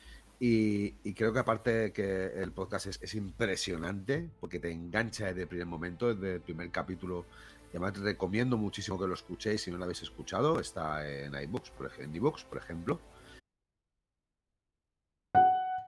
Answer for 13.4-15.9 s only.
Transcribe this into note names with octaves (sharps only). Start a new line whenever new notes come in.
F#5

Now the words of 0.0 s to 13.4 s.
Y, y creo que aparte que el podcast es, es impresionante porque te engancha desde el primer momento, desde el primer capítulo. Y además te recomiendo muchísimo que lo escuchéis si no lo habéis escuchado. Está en iBooks, por ejemplo, en iVoox, por ejemplo.